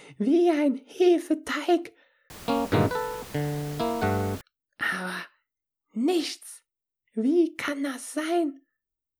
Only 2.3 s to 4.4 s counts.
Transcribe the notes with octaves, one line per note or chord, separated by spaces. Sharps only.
A#3 C#4
G2 A#2 D3 D#3 G#3 A#3
A4 B4
D3
A#3 E4
G2 A3 F#5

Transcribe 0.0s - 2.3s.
wie ein Hefeteig.